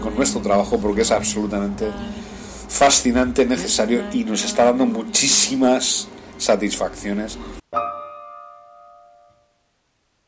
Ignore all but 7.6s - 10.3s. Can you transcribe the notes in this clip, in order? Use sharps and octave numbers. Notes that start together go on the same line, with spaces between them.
D5 F5 D6 D#6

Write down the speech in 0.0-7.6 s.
con nuestro trabajo porque es absolutamente fascinante, necesario y nos está dando muchísimas satisfacciones